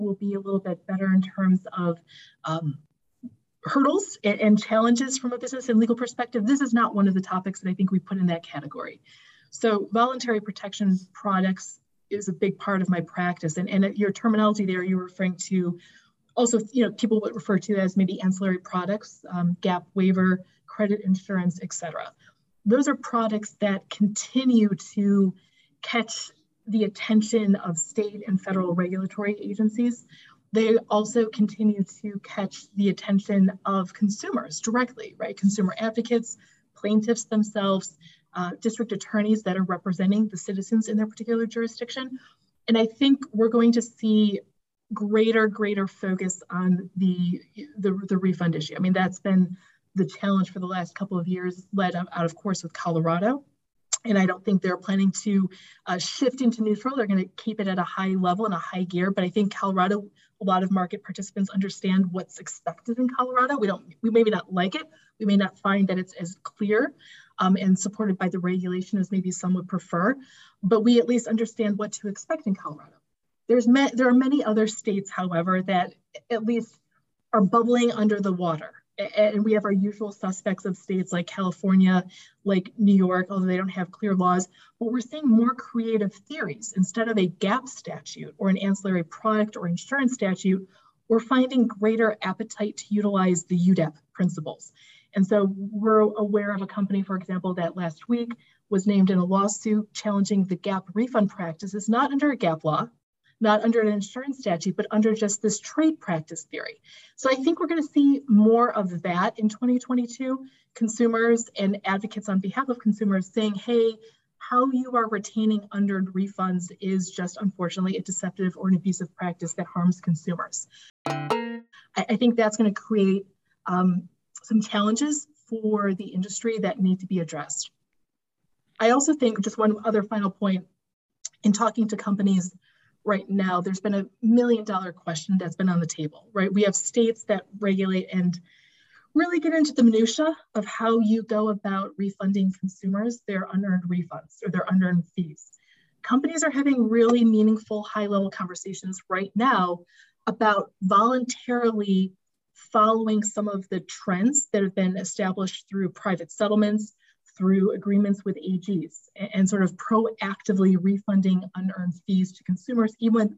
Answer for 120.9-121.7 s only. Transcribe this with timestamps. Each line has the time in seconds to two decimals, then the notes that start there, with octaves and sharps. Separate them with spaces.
121.06 D3 C4 E4
121.30 A#3 A4 B4 A#5